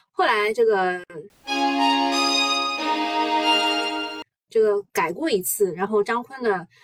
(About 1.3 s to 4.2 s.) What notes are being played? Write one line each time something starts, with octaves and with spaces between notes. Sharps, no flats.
C#4 F4 G#4 G#5
A#5
D#6
A#3 D#4 G#4
F6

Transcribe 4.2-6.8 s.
这个改过一次，然后张坤的